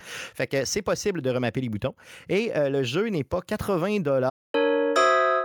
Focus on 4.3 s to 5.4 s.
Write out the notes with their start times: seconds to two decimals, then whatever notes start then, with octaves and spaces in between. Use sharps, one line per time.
4.54 D4 A#4 C#5
4.96 F#4 C5 E5 D#6 E6 G#6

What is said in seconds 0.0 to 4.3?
Fait que c'est possible de remapper les boutons. Et euh, le jeu n'est pas 80